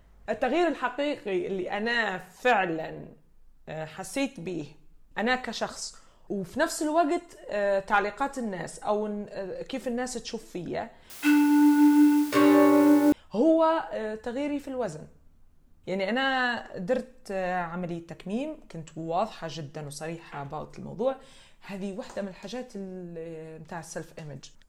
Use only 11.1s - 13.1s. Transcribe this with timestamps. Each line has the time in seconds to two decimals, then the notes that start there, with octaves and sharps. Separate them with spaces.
11.23 D4
12.33 A#2 G3 C#4 D4